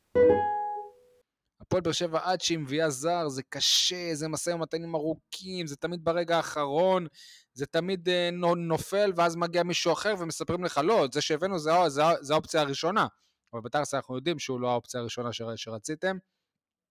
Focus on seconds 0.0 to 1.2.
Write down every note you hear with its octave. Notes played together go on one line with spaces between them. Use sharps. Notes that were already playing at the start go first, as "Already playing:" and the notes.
B4
D#4
G#4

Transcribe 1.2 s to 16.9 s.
הפועל באר שבע עד שהיא מביאה זר זה קשה, זה משא ומתנים ארוכים, זה תמיד ברגע האחרון, זה תמיד אה, נופל ואז מגיע מישהו אחר ומספרים לך לא, זה שהבאנו זה, זה, זה האופציה הראשונה, אבל בתכלס אנחנו יודעים שהוא לא האופציה הראשונה ש... שרציתם.